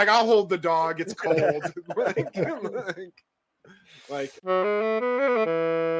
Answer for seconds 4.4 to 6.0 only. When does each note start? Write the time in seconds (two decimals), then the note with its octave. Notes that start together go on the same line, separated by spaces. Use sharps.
4.45 F#3
4.63 G#3
4.81 A3
5.01 B3
5.19 C#4
5.28 B3
5.36 A3
5.46 E3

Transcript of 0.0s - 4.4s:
like, "I'll hold the dog. It's cold." like, like, like,